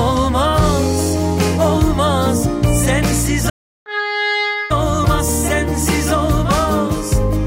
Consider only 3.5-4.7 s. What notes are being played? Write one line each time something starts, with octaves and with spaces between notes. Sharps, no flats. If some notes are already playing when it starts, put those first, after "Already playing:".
G#4